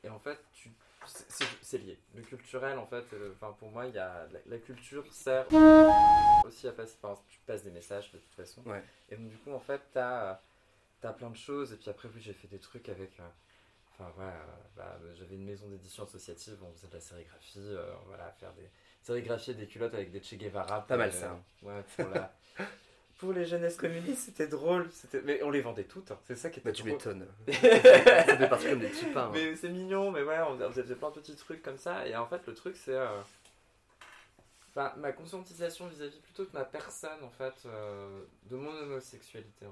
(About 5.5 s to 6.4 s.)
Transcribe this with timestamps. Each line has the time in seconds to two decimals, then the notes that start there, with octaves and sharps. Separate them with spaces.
5.51 D#4
5.87 G#5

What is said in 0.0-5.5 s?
Et en fait, tu, c'est- c'est c'est lié. Le culturel, en fait, euh, enfin, pour moi, il y a, la, la culture sert